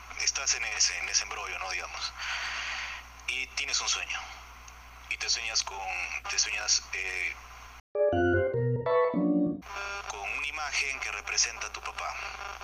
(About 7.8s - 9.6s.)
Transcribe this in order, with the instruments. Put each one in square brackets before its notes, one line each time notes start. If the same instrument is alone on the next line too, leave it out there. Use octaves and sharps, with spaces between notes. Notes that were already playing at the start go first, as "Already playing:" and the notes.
[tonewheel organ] G#4 D5
F#2 C4 F4 F5 F#6
G4 C5
B2 A#4
B4 E5 A5 B5 C#6
F3 F#3 A#3 C#4 D4